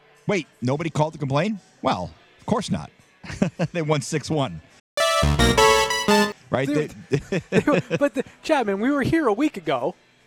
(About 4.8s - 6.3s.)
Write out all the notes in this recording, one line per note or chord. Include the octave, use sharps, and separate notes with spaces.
D5 E5
D2
B1 A#3 A#6
A4 C#5 B5
B5
G#3 A5